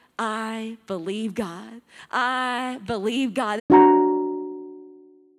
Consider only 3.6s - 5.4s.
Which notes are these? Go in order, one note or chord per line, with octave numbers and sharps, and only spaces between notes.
D4 F#4 A#5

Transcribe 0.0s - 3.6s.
I believe God. I believe God.